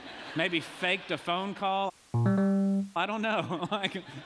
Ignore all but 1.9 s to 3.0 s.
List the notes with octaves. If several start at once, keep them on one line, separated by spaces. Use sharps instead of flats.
A#2
G3
G3